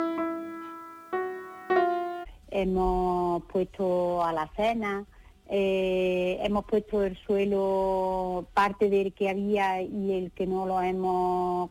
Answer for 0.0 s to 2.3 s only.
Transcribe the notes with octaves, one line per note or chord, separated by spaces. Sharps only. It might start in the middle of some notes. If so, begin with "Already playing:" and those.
Already playing: E4
E4
F#4
F#4
F4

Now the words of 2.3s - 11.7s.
hemos puesto a la cena, eh, hemos puesto el suelo, parte del que había y el que no lo hemos